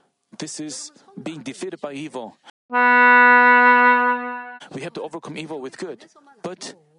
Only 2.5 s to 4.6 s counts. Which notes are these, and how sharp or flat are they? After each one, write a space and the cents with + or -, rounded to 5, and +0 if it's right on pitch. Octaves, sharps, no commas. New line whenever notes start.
B3 -10